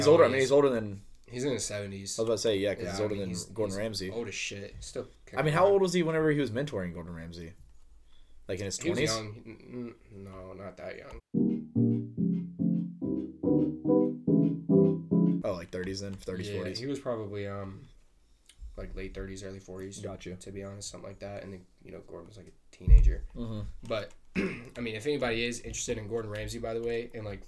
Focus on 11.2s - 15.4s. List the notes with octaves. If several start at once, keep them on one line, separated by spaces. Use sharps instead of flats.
C2 C3 D#3 F#3 A#3
A#2 G3 A#3 D4 G4
C#2 C3 F3
D3 F3 A3 C4
D#2 D#3 G3 C4 E4
D#2 D3 F#3 B3
D#3 G3 B3
D2 C#3 E3 G#3
G2 E3 G3 C4
D3 F3 G#3 C#4 E4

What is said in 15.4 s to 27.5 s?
Oh, like thirties then, thirties, yeah, forties. he was probably um, like late thirties, early forties. Got you. To be honest, something like that. And then you know Gordon was like a teenager. Mm-hmm. But I mean, if anybody is interested in Gordon Ramsay, by the way, and like